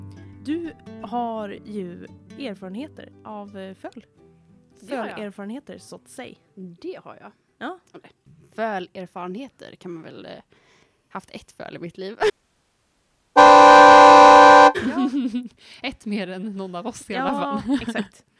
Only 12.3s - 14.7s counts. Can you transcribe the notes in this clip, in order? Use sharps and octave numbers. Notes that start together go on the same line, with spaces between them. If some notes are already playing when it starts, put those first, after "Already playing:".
D4 B4 C5 G5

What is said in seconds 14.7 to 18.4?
Ja, Ett mer än någon av oss i alla ja fall. exakt.